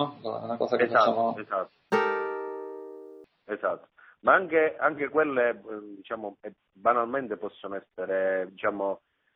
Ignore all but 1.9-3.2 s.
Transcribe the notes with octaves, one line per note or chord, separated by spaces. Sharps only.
D#4 G4 A4 A#4